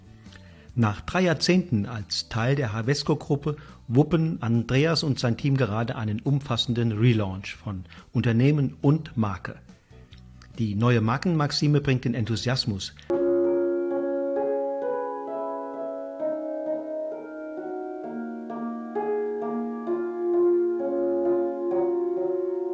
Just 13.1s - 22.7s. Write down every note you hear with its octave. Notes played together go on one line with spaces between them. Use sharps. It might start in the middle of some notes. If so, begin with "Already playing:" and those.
Already playing: C#4 F4
A#4
C#4
G#4
B4
E5
E5
D#4
D#4
A#4
F#4
A#3
A#3
G#4
A#3
F4
F4
C#4
F4
F#3
F#3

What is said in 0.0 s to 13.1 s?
Nach drei Jahrzehnten als Teil der Havesco-Gruppe wuppen Andreas und sein Team gerade einen umfassenden Relaunch von Unternehmen und Marke. Die neue Markenmaxime bringt den Enthusiasmus,